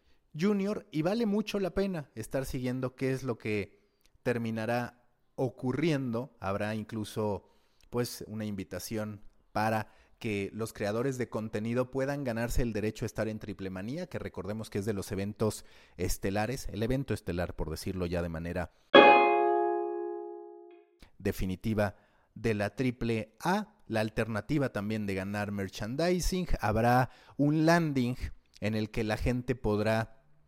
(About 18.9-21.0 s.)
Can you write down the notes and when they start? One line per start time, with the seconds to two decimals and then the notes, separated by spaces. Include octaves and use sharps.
18.95 F4 G#4 C#5